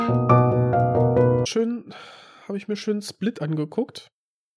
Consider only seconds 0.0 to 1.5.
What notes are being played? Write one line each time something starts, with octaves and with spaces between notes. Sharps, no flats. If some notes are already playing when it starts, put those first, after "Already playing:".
Already playing: A#3 D#6
B2
B2 D6
B2
B2 F5
B2 A#4
B2 B4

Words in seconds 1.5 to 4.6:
schön, habe ich mir schön Split angeguckt.